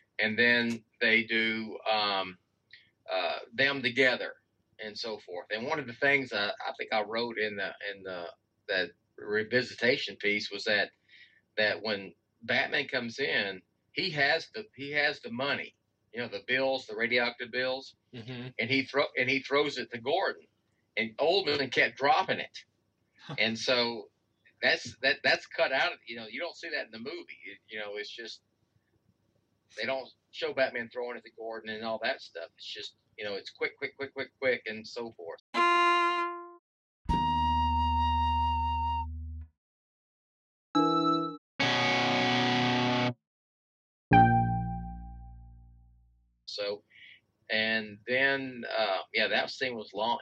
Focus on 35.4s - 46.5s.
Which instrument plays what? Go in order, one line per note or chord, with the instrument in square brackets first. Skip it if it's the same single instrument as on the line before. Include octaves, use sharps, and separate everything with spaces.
[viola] F4
[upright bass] D#2 B3 [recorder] A#5
[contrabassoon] E3 [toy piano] D4 A#4 [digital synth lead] E6
[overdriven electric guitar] B2 C#4
[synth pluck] A#1 G5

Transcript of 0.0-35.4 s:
and then they do um, uh, them together and so forth. And one of the things I, I think I wrote in the in the that revisitation piece was that that when Batman comes in, he has the he has the money, you know, the bills, the radioactive bills, hmm and he throw and he throws it to Gordon, and Oldman kept dropping it, and so that's that that's cut out. You know, you don't see that in the movie. It- you know, it's just they don't show Batman throwing at the Gordon and all that stuff. It's just you know, it's quick, quick, quick, quick, quick, and so forth.